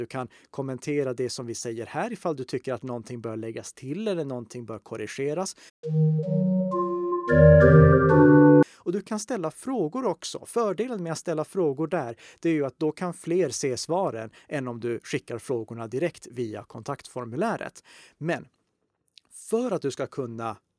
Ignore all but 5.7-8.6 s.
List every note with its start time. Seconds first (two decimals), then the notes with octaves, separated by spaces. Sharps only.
5.85 D#3
6.24 F#3
6.72 F4
7.29 E2 D#3 A#4 C#5 D5
7.62 F2 C3 D#3 G4 A#4 C5
8.10 D3 D4 F#4 B4